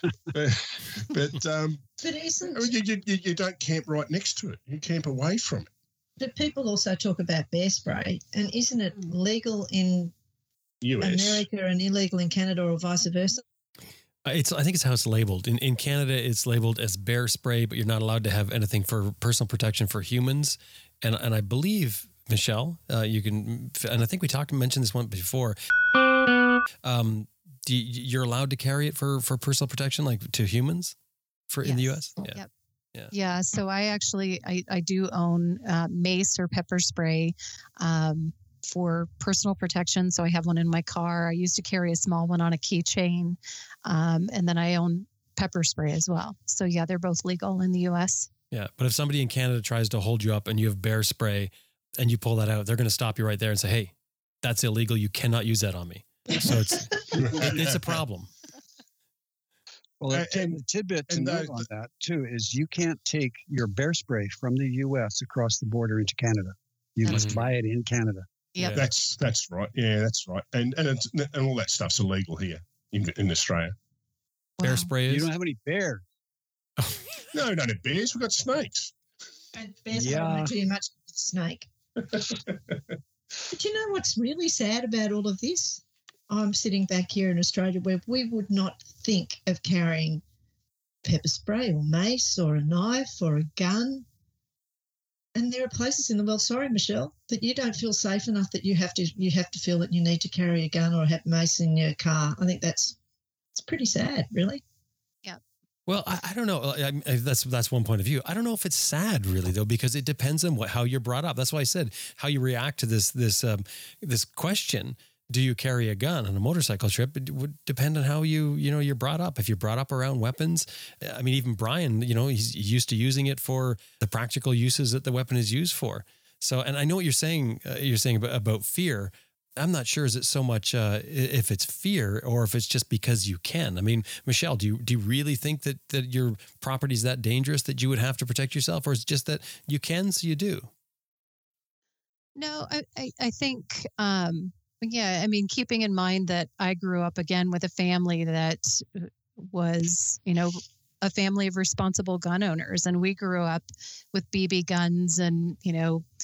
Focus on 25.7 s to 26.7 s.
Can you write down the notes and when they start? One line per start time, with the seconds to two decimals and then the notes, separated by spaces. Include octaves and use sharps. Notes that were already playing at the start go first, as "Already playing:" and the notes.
Already playing: F#6
25.95 C4 D6
26.27 B3 F#6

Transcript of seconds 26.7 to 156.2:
Um, do you, you're allowed to carry it for for personal protection, like to humans, for in the U.S. Yeah. Yep. Yeah. Yeah. So I actually I, I do own uh, mace or pepper spray um, for personal protection. So I have one in my car. I used to carry a small one on a keychain, um, and then I own pepper spray as well. So yeah, they're both legal in the U.S. Yeah, but if somebody in Canada tries to hold you up and you have bear spray and you pull that out, they're going to stop you right there and say, "Hey, that's illegal. You cannot use that on me." So it's it, it's a problem. Well, a And- tid- and- tidbit to and note on that too is you can't take your bear spray from the U.S. across the border into Canada. You must buy it in Canada. Yep. Yeah. That's that's right. Yeah, that's right. And and it's, and all that stuff's illegal here in, in Australia. Bear Wow. spray You don't have any bears. No, no, no bears. We've got snakes. And bears Yeah. yeah. too much with snake. but you know what's really sad about all of this? I'm sitting back here in Australia where we would not think of carrying pepper spray or mace or a knife or a gun. And there are places in the world, sorry, Michelle, that you don't feel safe enough that you have to you have to feel that you need to carry a gun or have mace in your car. I think that's it's pretty sad, really. Yeah. Well, I, I don't know. I, I, that's that's one point of view. I don't know if it's sad, really, though, because it depends on what how you're brought up. That's why I said how you react to this this um, this question. Do you carry a gun on a motorcycle trip? It would depend on how you you know you're brought up. If you're brought up around weapons, I mean, even Brian, you know, he's used to using it for the practical uses that the weapon is used for. So, and I know what you're saying. Uh, you're saying about, about fear. I'm not sure is it so much uh, if it's fear or if it's just because you can. I mean, Michelle, do you do you really think that that your property is that dangerous that you would have to protect yourself, or is it just that you can, so you do? No, I, I, I think, um, yeah, I mean, keeping in mind that I grew up again with a family that was, you know, a family of responsible gun owners, and we grew up with BB guns and, you know,